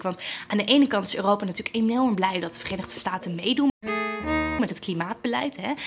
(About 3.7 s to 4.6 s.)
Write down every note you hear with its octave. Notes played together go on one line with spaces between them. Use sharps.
A3 G#4
D#2 D#4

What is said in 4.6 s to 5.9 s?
met het klimaatbeleid. Hè?